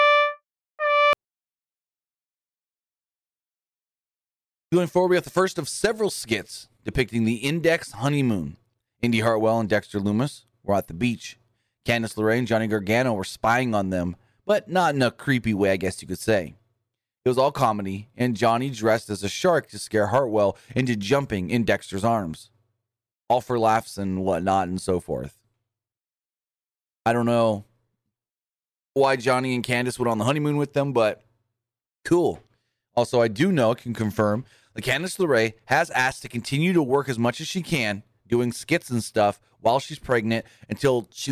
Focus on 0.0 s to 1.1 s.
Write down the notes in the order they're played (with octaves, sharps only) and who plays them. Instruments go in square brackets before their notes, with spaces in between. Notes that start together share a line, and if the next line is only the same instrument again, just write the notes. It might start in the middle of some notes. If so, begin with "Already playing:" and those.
Already playing: [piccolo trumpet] D5
D5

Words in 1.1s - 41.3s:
Going forward, we have the first of several skits depicting the Index honeymoon. Indi Hartwell and Dexter Lumis were at the beach. Candice LeRae and Johnny Gargano were spying on them, but not in a creepy way, I guess you could say. It was all comedy, and Johnny dressed as a shark to scare Hartwell into jumping in Dexter's arms. All for laughs and whatnot and so forth. I don't know why Johnny and Candice went on the honeymoon with them, but cool. Also, I do know, I can confirm, that Candice LeRae has asked to continue to work as much as she can, doing skits and stuff while she's pregnant until she